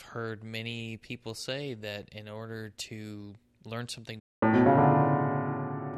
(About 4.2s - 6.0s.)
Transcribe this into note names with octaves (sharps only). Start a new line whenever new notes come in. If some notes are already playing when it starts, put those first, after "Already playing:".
A2
B2
C#3
D3